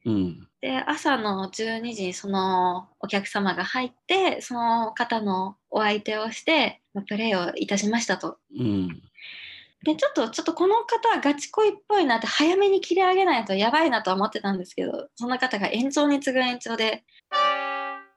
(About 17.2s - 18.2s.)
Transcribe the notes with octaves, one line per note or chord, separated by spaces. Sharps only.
C#4 G4 D5